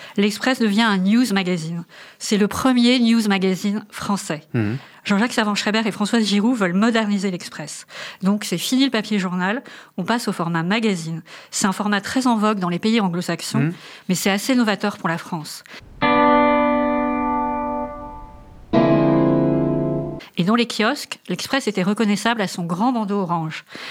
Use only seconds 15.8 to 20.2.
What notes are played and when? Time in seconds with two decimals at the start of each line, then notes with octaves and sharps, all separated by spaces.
16.02 B3 D4
18.73 D3 F3 G#3 A#3 C4 E4